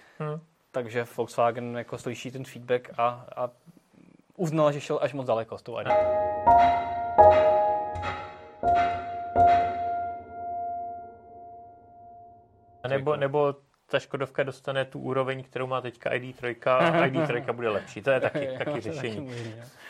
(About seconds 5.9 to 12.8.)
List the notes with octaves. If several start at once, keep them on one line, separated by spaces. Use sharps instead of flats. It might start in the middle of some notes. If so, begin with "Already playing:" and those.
Already playing: D#5 G#5
F5 A#5
D#5 G#5
F5
F5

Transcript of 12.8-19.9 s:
A nebo, nebo ta Škodovka dostane tu úroveň, kterou má teďka ID3 a ID3 bude lepší. To je taky, taky řešení. Taky